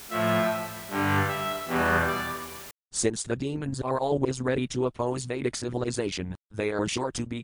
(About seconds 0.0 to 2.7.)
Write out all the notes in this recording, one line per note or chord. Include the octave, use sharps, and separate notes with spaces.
A2 F3 E5
G2 D3 G3
E5
E2 B2 G3
D5